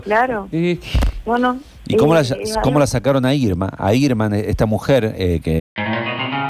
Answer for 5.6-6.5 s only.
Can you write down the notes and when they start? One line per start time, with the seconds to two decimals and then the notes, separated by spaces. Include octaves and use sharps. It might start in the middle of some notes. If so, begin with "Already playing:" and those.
5.78 G#2
5.86 A2
5.93 A#2
6.06 B2
6.19 C3
6.32 C#3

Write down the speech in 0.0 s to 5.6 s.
claro. bueno, ¿Y cómo, la, cómo la sacaron a Irma? A Irma, esta mujer eh, que...